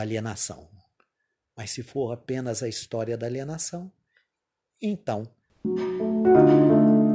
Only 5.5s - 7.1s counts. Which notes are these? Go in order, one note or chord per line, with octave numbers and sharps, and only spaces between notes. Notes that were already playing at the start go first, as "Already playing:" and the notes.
F#3
A3
F#4
D3 D#4 F4
A3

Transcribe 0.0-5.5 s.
alienação. Mas se for apenas a história da alienação, então